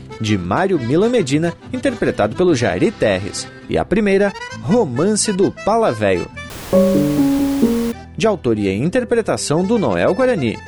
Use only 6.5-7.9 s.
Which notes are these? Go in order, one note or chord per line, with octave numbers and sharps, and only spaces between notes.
G3 C#5
D3
C#4
C#4
A#3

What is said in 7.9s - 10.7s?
de autoria e interpretação do Noel Guarani.